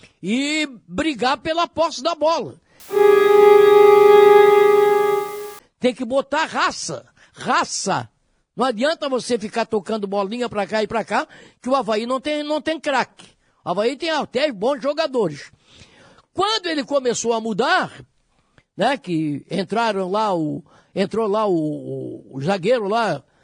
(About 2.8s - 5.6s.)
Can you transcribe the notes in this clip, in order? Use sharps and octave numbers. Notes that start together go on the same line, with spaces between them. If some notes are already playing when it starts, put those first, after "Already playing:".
G4 G#4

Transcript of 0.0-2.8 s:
e brigar pela posse da bola.